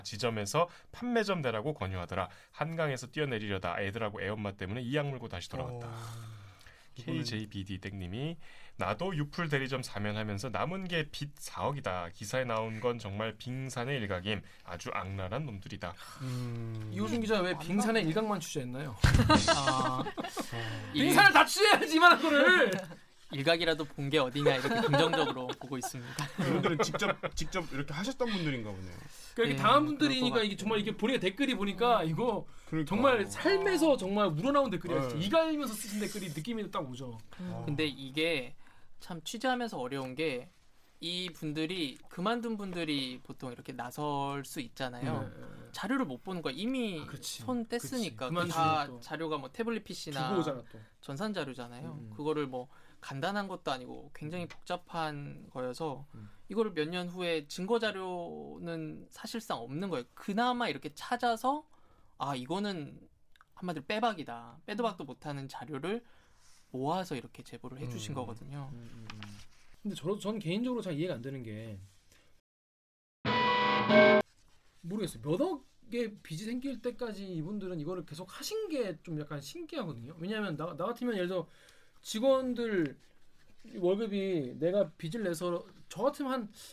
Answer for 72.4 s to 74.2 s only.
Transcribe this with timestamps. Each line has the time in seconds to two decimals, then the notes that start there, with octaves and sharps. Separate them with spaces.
73.26 G#2 B4
73.47 C#6
73.90 A3 G4 D#5 G6 C#7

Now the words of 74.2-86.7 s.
모르겠어요. 몇 억의 빚이 생길 때까지 이분들은 이거를 계속 하신 게 좀 약간 신기하거든요. 왜냐하면 나, 나 같으면 예를 들어 직원들 월급이 내가 빚을 내서 저 같으면 한